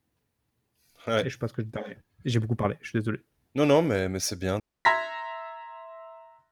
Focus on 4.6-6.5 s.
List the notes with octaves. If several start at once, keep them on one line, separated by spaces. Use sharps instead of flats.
E5 A#5 C6 G#6 A#6 B6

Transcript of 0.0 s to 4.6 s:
Ouais. Et je pense que j'ai beaucoup parlé. Je suis désolé. Non, non, mais, mais c'est bien.